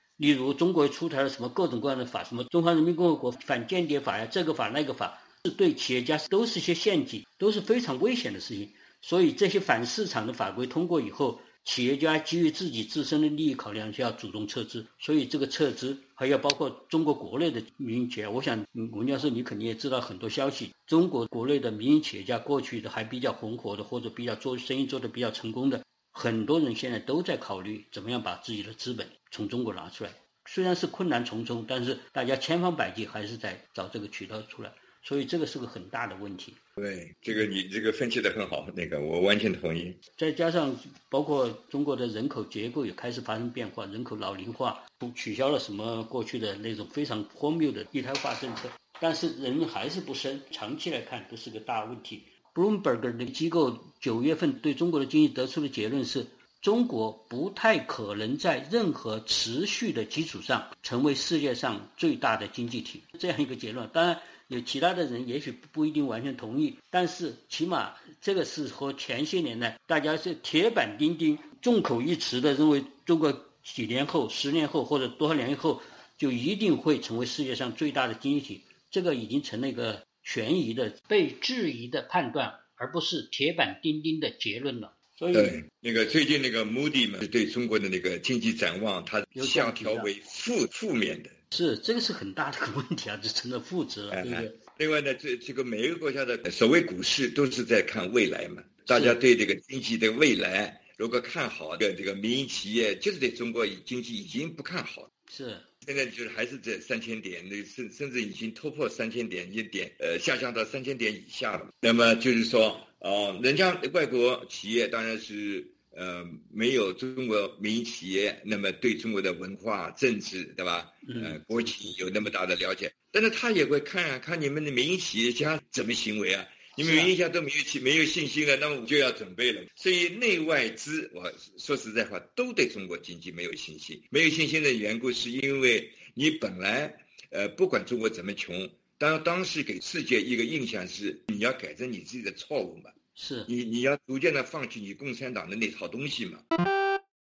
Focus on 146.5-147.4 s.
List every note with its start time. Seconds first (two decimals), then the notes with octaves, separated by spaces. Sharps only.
146.51 E4
146.58 F3
146.65 G4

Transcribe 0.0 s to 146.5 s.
例如中国出台了什么各种各样的法，什么《中华人民共和国反间谍法》呀，这个法那个法，是对企业家都是些陷阱，都是非常危险的事情。所以这些反市场的法规通过以后。企业家基于自己自身的利益考量，就要主动撤资，所以这个撤资还要包括中国国内的民营企业。我想，文教授你肯定也知道很多消息，中国国内的民营企业家过去的还比较红火的，或者比较做生意做得比较成功的，很多人现在都在考虑怎么样把自己的资本从中国拿出来。虽然是困难重重，但是大家千方百计还是在找这个渠道出来。所以这个是个很大的问题。对，这个你这个分析的很好，那个我完全同意。再加上包括中国的人口结构也开始发生变化，人口老龄化，取消了什么过去的那种非常荒谬的一胎化政策，但是人还是不生，长期来看都是个大问题。Bloomberg 那个机构九月份对中国的经济得出的结论是。中国不太可能在任何持续的基础上成为世界上最大的经济体，这样一个结论。当然，有其他的人也许不一定完全同意，但是起码这个是和前些年呢，大家是铁板钉钉、众口一词的认为，中国几年后、十年后或者多少年以后就一定会成为世界上最大的经济体，这个已经成了一个悬疑的、被质疑的判断，而不是铁板钉钉的结论了。对，那个最近那个 Moody 嘛，对中国的那个经济展望，它下调为负负面的。是，这个是很大的个问题啊，就成了负值了，对不对？另外呢，这这个每一个国家的所谓股市都是在看未来嘛，大家对这个经济的未来如果看好的这个民营企业，就是对中国经济已经不看好。是，现在就是还是在三千点，那甚甚至已经突破三千点一点，呃，下降到三千点以下了。那么就是说。哦，人家外国企业当然是呃没有中国民营企业那么对中国的文化、政治，对吧？嗯，国情有那么大的了解，但是他也会看啊，看你们的民营企业家怎么行为啊。你们有印象都没有信没有信心了，那么我就要准备了。所以内外资，我说实在话，都对中国经济没有信心。没有信心的缘故，是因为你本来呃不管中国怎么穷。当当时给世界一个印象是，你要改正你自己的错误嘛？是你你要逐渐的放弃你共产党的那套东西嘛？